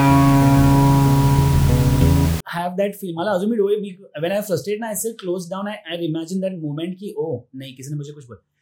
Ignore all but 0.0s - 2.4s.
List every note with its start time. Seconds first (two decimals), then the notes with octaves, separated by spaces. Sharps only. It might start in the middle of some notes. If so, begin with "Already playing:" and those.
Already playing: C#3
0.09 E2
0.25 E1
0.42 B2
0.57 E1
0.73 E2
0.89 E1
1.06 B2
1.21 E1
1.37 E2
1.53 E1
1.69 B2
1.86 E1
2.01 E2